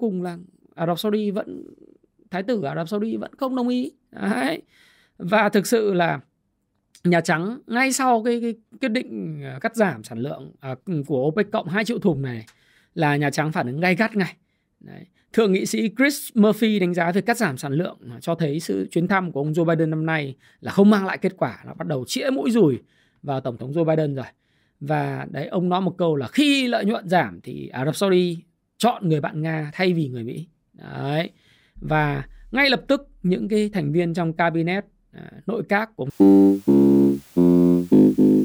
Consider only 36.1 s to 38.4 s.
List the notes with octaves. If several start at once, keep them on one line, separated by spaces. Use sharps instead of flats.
G2
C#2
F2
G#1
G#1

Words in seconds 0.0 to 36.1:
cùng là Ả Rập Saudi vẫn, thái tử Ả Rập Saudi vẫn không đồng ý. Đấy. và thực sự là Nhà Trắng ngay sau cái, cái quyết định ờ, cắt giảm sản lượng à, của OPEC cộng 2 triệu thùng này là Nhà Trắng phản ứng gay gắt ngay. Đấy. Thượng nghị sĩ Chris Murphy đánh giá việc cắt giảm sản lượng cho thấy sự chuyến thăm của ông Joe Biden năm nay là không mang lại kết quả, là bắt đầu chĩa mũi rùi vào tổng thống Joe Biden rồi. Và đấy ông nói một câu là khi lợi nhuận giảm thì Ả Rập Saudi chọn người bạn Nga thay vì người Mỹ. Đấy. Và ngay lập tức những cái thành viên trong cabinet Ờ, nội các của ông